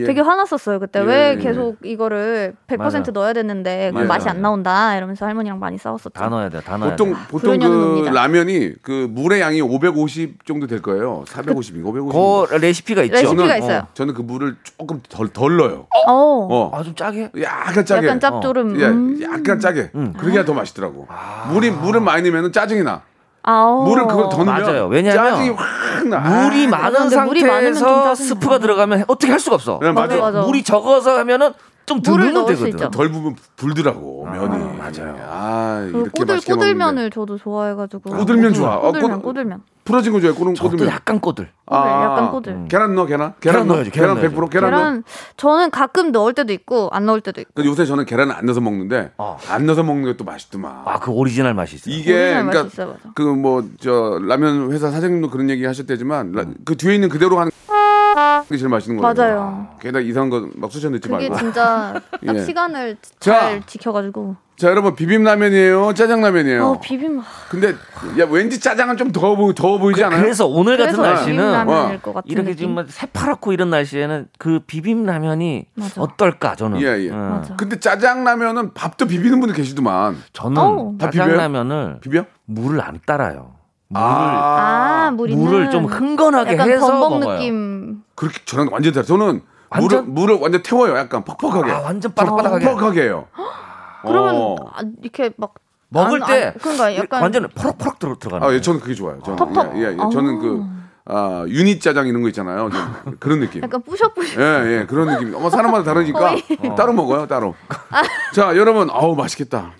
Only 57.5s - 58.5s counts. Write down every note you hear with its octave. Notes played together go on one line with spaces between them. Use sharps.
G#4
D4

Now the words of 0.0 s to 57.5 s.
되게 화났었어요. 그때 예, 왜 예. 계속 이거를 100% 맞아. 넣어야 되는데 그 예. 맛이 안 나온다 이러면서 할머니랑 많이 싸웠었죠. 다 넣어야 돼. 다 넣어야 보통 돼. 보통 그. 라면이 그 물의 양이 550 정도 될 거예요. 450, 550. 그 레시피가 있죠. 레시피가 저는, 있어요. 어, 저는 그 물을 조금 덜, 덜 넣어요. 어. 어. 아 좀 짜게. 약간 짜게. 약간 짭조름. 예, 음. 약간 짜게. 음. 그러게 더 맛있더라고. 물이 물을 많이 넣으면 짜증이 나. 아오. 물을 그걸 더 넣으면 맞아요. 왜냐면 짜증이 확 나. 물이 아, 많은 근데 물이 많으면 좀 상태에서 짜증나. 스프가 들어가면 어떻게 할 수가 없어. 네, 맞아. 맞아. 물이 적어서 하면은 좀수 되거든. 있죠. 덜 부으면 불더라고 면이. 맞아요. 아그 이렇게 꼬들 맛있게 꼬들면을 먹는데. 저도 좋아해가지고 꼬들면 좋아. 어, 꼬들면 꼬- 꼬들면 풀어진 거 좋아해. 꼬들 저도 꼬들면. 약간 꼬들. 꼬들 약간 꼬들. 계란 넣어 계란. 계란 넣어. 넣어야지, 계란 계란 100% 계란 넣어. 계란 저는 가끔 넣을 때도 있고 안 넣을 때도 있고 근데 요새 저는 계란을 안 넣어서 먹는데 어. 안 넣어서 먹는 게 또 맛있더만. 아 그 오리지널 맛이 있어요. 이게 그러니까. 그 뭐 저 라면 회사 사장님도 그런 얘기 하셨대지만 라- 그 뒤에 있는 그대로 하는